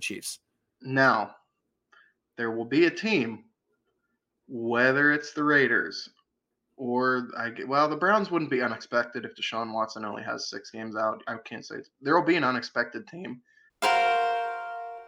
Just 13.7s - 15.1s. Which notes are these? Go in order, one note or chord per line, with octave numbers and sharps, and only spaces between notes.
F#4 A#4 C5 F5